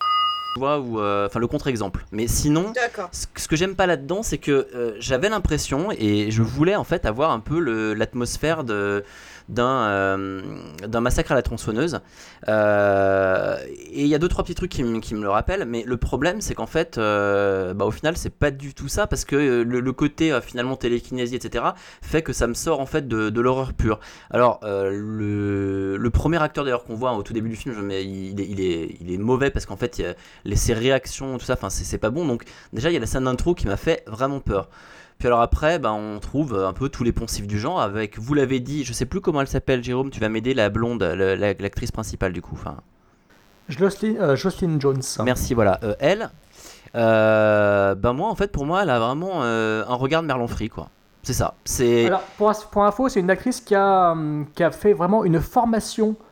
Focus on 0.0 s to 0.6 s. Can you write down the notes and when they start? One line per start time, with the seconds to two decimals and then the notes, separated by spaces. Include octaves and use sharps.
0.01 D#6